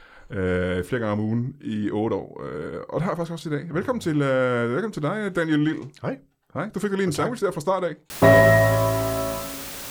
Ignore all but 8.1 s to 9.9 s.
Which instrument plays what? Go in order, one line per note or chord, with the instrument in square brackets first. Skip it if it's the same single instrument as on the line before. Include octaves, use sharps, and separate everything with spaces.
[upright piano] A1 C#5 E5 B5 A#6